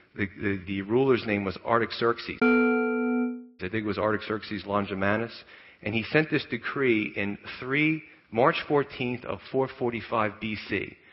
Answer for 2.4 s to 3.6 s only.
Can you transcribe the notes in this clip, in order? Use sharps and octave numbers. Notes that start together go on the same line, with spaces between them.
B3 A4 F6 D7